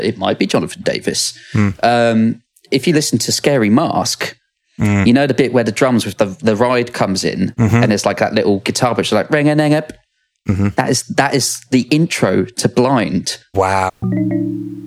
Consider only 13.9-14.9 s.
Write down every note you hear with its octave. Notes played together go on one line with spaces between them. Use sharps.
A#2 F#3
D4
D#4
D4 E4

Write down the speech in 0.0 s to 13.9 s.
it might be Jonathan Davis. Um, if you listen to Scary Mask, mm. you know the bit where the drums with the the ride comes in, mm-hmm. and there's like that little guitar bit, like ring a ning up. Mm-hmm. That is that is the intro to Blind wow.